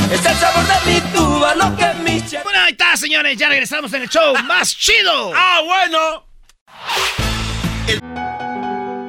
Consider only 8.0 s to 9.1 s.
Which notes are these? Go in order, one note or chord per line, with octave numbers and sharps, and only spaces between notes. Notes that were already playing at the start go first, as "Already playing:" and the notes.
Already playing: E2
B3
F#5 G#5
B2
B2 F#5 G#5
G3
F#5 G#5
G3
B3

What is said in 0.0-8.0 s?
es el sabor de mi tuba, lo que mi Bueno, ahí está, señores. Ya regresamos en el show más chido. ¡Ah, bueno! El